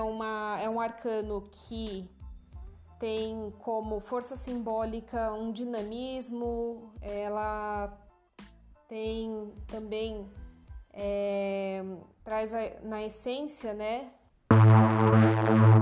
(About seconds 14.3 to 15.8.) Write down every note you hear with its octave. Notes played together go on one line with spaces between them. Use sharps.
A2
A2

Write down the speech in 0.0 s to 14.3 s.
uma, é um arcano que tem como força simbólica um dinamismo, ela tem também, é, traz a, na essência, né?